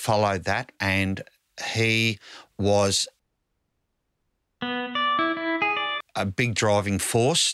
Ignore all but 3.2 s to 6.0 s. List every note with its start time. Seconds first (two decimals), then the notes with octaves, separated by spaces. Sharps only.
4.62 B3
4.95 D5
5.19 E4
5.37 E4
5.62 G#4
5.77 D5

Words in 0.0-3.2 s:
followed that, and he was